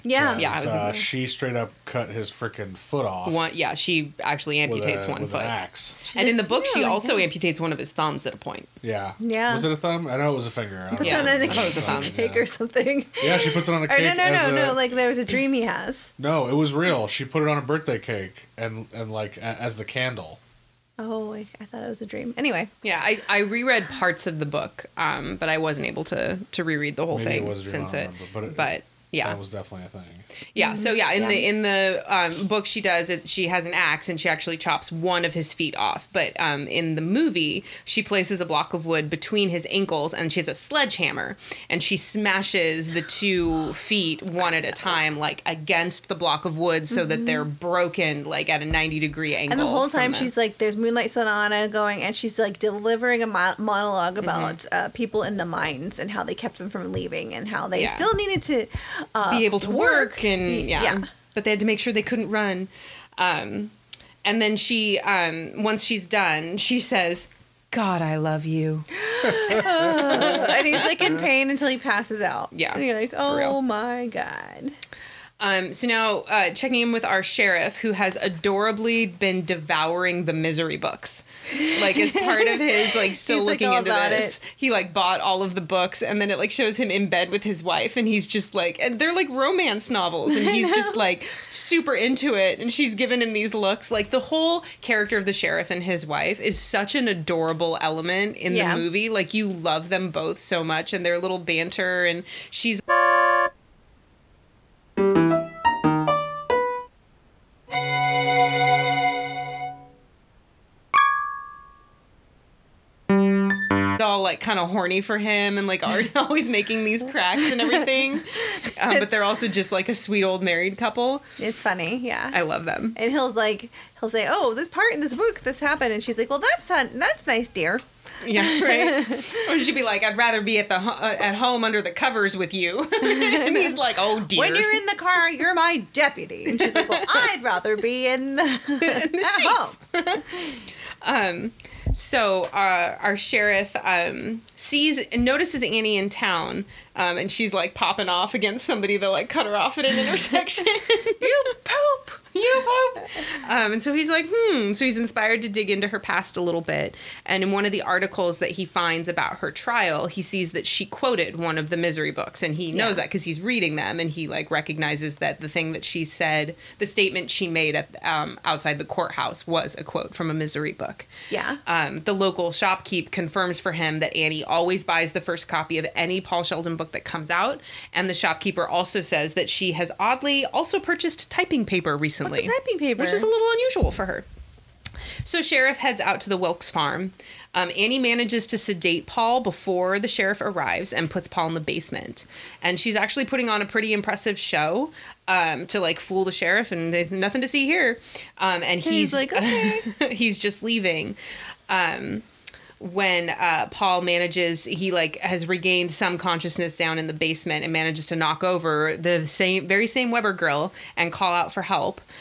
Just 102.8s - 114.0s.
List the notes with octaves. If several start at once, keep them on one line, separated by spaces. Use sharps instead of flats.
F4 C#5 D5
G3
E3
E5
A#5
D#3
D5
B4
C#3 B4 F#5 C7
C#6 D6 G#6
G3
A6
G2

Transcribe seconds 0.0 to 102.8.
Yeah. Yeah, I was, was uh, she straight up cut his freaking foot off. One. Yeah, she actually with amputates a- one with foot. An axe. And in the book, she also yeah." amputates one of his thumbs at a point. Yeah. Yeah. Was it a thumb? I know it was a finger. I don't Yeah. it on a I it was a cake, thumb. cake or something. Yeah, she puts it on a Or cake. no, no, as no, a- no. Like there was a dream he has. No, it was real. She put it on a birthday cake and and like a, as the candle. Oh, I, I thought it was a dream. Anyway, Yeah, I, I reread parts of the book, um, but I wasn't able to to reread the whole Maybe it thing was a dream, since it. remember, but it- but yeah, That was definitely a thing. Yeah. So yeah, in Yeah. the in the um, book she does it. She has an axe and she actually chops one of his feet off. But um, in the movie, she places a block of wood between his ankles and she has a sledgehammer and she smashes the two feet one at a time, like against the block of wood, so that they're broken like at a ninety degree angle. And the whole time the- she's like, there's Moonlight Sonata going, and she's like delivering a mo- monologue about Mm-hmm. uh, people in the mines and how they kept them from leaving and how they Yeah. still needed to uh, be able to work, and yeah. yeah. but they had to make sure they couldn't run um, and then she um, once she's done she says god i love you and he's like in pain until he passes out. Yeah, and you're like, oh my god. um, so now uh, checking in with our sheriff who has adorably been devouring the misery books like as part of his like still He's, looking all into this it. he like bought all of the books and then it like shows him in bed with his wife and he's just like and they're like romance novels and he's just like super into it and she's giving him these looks like the whole character of the sheriff and his wife is such an adorable element in Yeah. the movie like you love them both so much and their little banter and she's